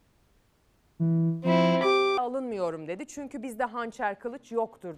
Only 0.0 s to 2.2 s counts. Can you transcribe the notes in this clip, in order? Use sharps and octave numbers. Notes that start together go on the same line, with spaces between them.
E3
F3 C4 E4
G4 D6